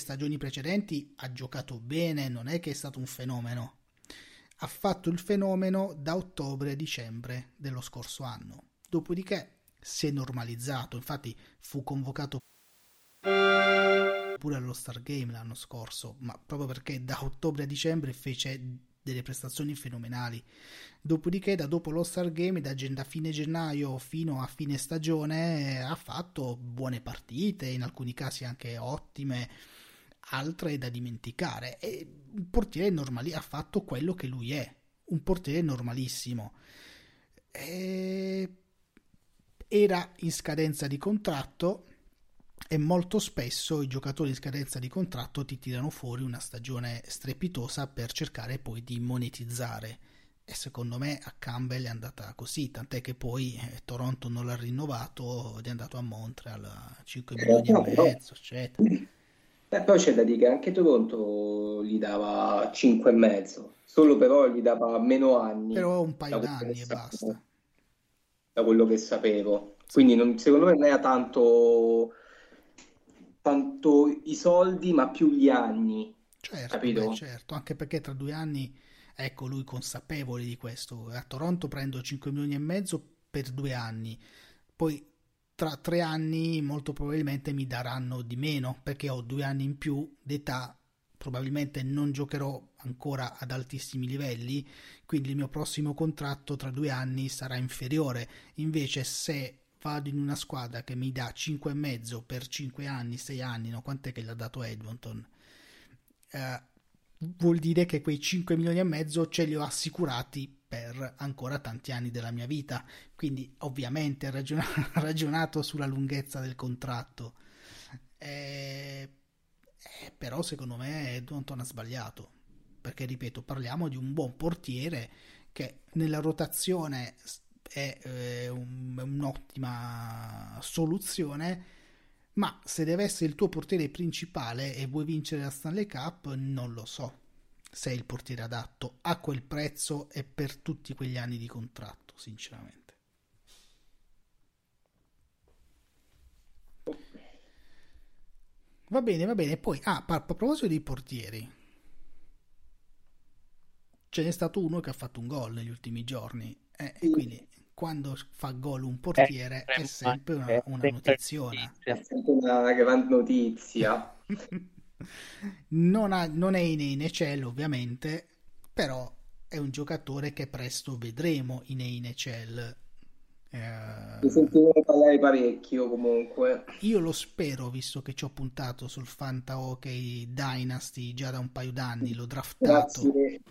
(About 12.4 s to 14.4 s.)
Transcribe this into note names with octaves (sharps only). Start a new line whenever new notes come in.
G3 G4 F5